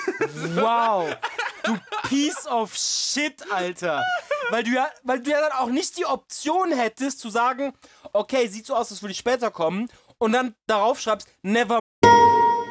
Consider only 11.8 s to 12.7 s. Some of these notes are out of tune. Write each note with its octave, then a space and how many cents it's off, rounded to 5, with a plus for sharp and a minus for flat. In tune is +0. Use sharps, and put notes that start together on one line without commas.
A#4 +20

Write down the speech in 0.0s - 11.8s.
Wow. Du Piece of Shit, Alter. Weil du, ja, weil du ja dann auch nicht die Option hättest zu sagen, okay, sieht so aus, als würde ich später kommen. Und dann darauf schreibst, never